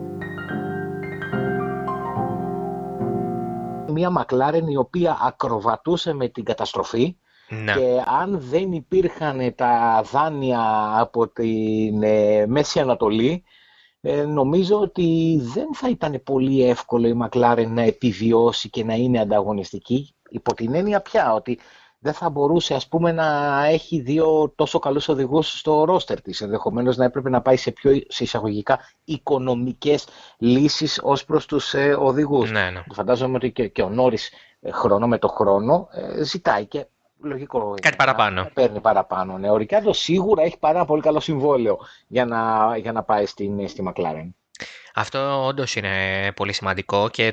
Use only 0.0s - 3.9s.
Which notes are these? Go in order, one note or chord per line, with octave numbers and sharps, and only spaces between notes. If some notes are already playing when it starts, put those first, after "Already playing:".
Already playing: G2 D3 F3
A#6
F6
G2 D3 F3 G6
C7
A#6
G6
C2 C3 F3 F6
D6
C6
A#5
C2 C3 F3 G5
C2 A#2 F3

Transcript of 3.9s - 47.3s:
μια Μακλάρεν η οποία ακροβατούσε με την καταστροφή ναι. και αν δεν υπήρχαν τα δάνεια από την ε, Μέση Ανατολή νομίζω ότι δεν θα ήταν πολύ εύκολο η Μακλάρεν να επιβιώσει και να είναι ανταγωνιστική υπό την έννοια πια ότι δεν θα μπορούσε ας πούμε να έχει δύο τόσο καλούς οδηγούς στο ρόστερ της. Ενδεχομένως να έπρεπε να πάει σε πιο σε εισαγωγικά οικονομικές λύσεις ως προς τους ε, οδηγούς. Ναι, ναι. Φαντάζομαι ότι και, και ο Νόρις ε, χρόνο με το χρόνο ε, ζητάει και λογικό. Κάτι παραπάνω. Παίρνει παραπάνω. Ναι. Ο Ρικάρδο σίγουρα έχει πάρα πολύ καλό συμβόλαιο για να, για να πάει στην, στη McLaren. Αυτό όντως είναι πολύ σημαντικό και